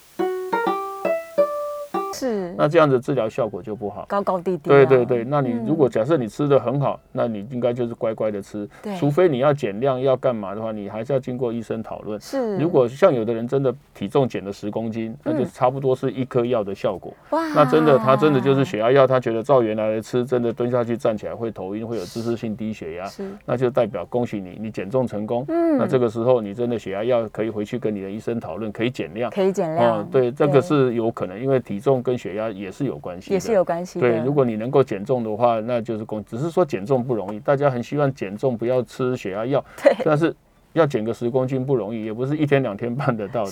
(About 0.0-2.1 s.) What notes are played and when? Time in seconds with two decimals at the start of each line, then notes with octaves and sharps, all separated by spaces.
0.19 F#4
0.52 A#4
0.66 G4
1.05 E5
1.38 D5
1.94 G4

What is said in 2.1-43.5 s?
是，那这样子治疗效果就不好，高高低低。对对对，那你如果假设你吃的很好，那你应该就是乖乖的吃。除非你要减量要干嘛的话，你还是要经过医生讨论。是，如果像有的人真的体重减了十公斤，那就差不多是一颗药的效果。哇，那。真的，他真的就是血压药，他觉得照原来的吃，真的蹲下去站起来会头晕，会有姿势性低血压，是，那就代表恭喜你，你减重成功。嗯，那这个时候你真的血压药可以回去跟你的医生讨论，可以减量，可以减量。哦，对，这个是有可能，因为体重跟血压也是有关系，也是有关系。对，如果你能够减重的话，那就是恭，只是说减重不容易，大家很希望减重，不要吃血压药，对，但是。要减个十公斤不容易，也不是一天两天办得到的。